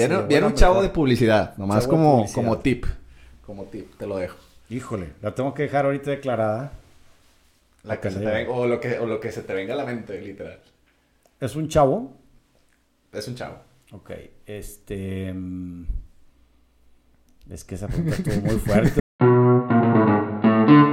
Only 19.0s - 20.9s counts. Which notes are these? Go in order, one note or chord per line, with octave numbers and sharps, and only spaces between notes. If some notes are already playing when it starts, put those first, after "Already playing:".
B2
A#2
A#2
A2
G#2
A2
D3